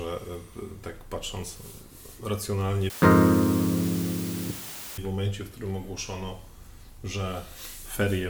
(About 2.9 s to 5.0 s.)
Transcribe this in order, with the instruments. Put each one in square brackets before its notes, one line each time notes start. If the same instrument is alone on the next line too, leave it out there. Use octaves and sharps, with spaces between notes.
[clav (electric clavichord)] F2 G#2 A#4 C5 D#5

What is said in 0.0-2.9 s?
e, tak patrząc racjonalnie